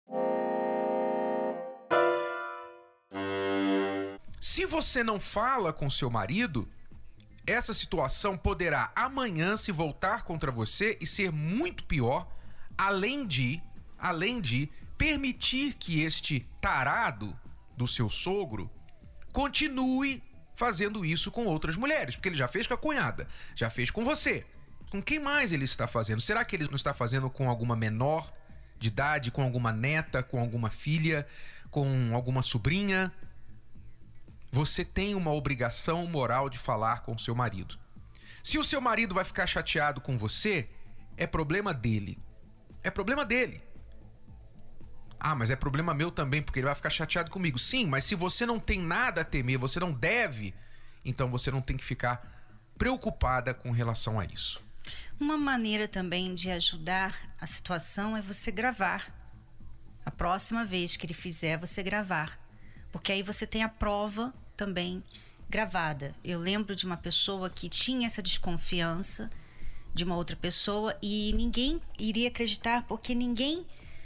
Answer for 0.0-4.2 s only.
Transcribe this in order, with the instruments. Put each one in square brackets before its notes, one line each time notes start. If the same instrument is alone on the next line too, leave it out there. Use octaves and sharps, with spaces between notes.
[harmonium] F3 G#3 A#3 C4
[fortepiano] F4 B4 D5 E5 F5
[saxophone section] G2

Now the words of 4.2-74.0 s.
se você não fala com seu marido, essa situação poderá amanhã se voltar contra você e ser muito pior, além de, além de permitir que este tarado do seu sogro continue fazendo isso com outras mulheres, porque ele já fez com a cunhada, já fez com você. Com quem mais ele está fazendo? Será que ele não está fazendo com alguma menor de idade, com alguma neta, com alguma filha, com alguma sobrinha? Você tem uma obrigação moral de falar com seu marido. Se o seu marido vai ficar chateado com você, é problema dele. É problema dele. Ah, mas é problema meu também, porque ele vai ficar chateado comigo. Sim, mas se você não tem nada a temer, você não deve, então você não tem que ficar preocupada com relação a isso. Uma maneira também de ajudar a situação é você gravar. A próxima vez que ele fizer, você gravar. Porque aí você tem a prova também gravada. Eu lembro de uma pessoa que tinha essa desconfiança de uma outra pessoa e ninguém iria acreditar porque ninguém